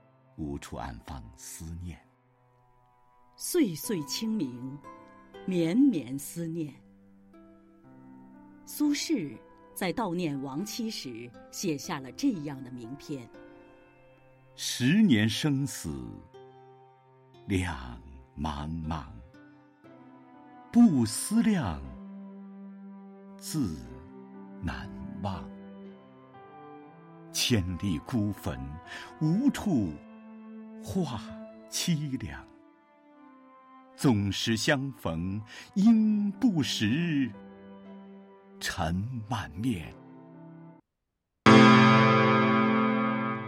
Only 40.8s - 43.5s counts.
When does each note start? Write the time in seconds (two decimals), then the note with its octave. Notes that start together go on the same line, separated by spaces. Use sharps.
41.46 A2 C3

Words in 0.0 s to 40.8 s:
无处安放思念，岁岁清明，绵绵思念。苏轼在悼念亡妻时，写下了这样的名篇：十年生死两茫茫，不思量，自难忘。千里孤坟，无处。话凄凉，纵使相逢应不识。尘满面，